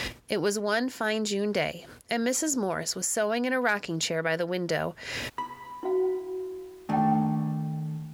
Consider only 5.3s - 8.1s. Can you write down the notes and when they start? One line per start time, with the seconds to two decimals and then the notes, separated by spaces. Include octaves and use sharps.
5.38 B5
5.83 E4 F#4 F5
6.89 D#3 A3 D4 G5 G#5